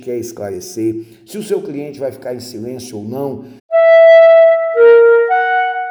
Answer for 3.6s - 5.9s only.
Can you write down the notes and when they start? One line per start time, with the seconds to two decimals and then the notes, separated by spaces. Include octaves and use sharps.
3.72 E5
4.76 A#4
5.30 F#5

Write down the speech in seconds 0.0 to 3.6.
quer esclarecer, se o seu cliente vai ficar em silêncio ou não,